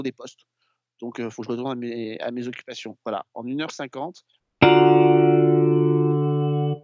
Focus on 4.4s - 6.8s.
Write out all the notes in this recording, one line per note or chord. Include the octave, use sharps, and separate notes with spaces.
D3 F4 F#4 D5 A#5